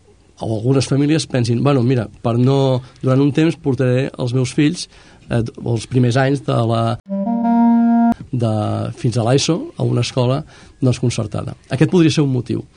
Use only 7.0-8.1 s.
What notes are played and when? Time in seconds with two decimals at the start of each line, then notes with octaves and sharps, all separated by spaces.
7.09 G3
7.26 A#3
7.44 A#3